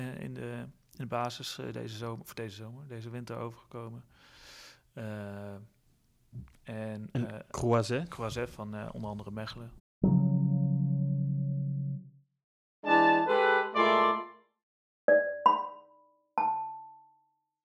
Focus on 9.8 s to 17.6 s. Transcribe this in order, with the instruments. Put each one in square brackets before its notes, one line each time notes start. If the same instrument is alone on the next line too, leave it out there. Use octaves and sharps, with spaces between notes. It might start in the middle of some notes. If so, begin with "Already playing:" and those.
[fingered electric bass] C#3 F3 F#3
[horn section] E3 G#3 D4 A5
G#3 G4 A4 B4
A#2 G#3 A3 E4 D5 C6
[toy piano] D5
B5
A5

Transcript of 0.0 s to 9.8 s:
in, de, in de basis deze zomer, voor deze zomer, deze winter overgekomen. En Croiset. Croiset van onder andere Mechelen.